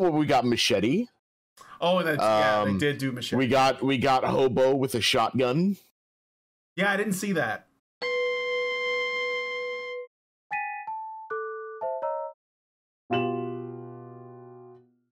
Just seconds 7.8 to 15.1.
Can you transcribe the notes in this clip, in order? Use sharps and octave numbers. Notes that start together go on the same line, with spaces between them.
B4 C6
G5 G#5 A6 B6 D#7
A5
A4 D6 F#6
C5 E5 A5
C#5 D#5 A#5 E6
B2 F4 G4 E7 F#7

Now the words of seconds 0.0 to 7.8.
Well, we got Machete. Oh, that's yeah. They Um, did do Machete. We got we got Hobo with a shotgun. yeah, I didn't see that.